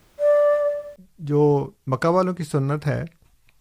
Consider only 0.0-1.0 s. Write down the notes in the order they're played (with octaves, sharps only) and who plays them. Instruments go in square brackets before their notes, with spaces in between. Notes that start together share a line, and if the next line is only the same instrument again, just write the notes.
[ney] D5